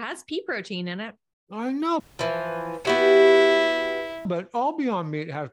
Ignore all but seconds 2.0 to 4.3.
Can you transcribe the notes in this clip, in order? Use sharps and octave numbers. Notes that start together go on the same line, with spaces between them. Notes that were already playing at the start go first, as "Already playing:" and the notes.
E3 F3
B3 E4 F#4 G4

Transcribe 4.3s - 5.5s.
but all Beyond Meat has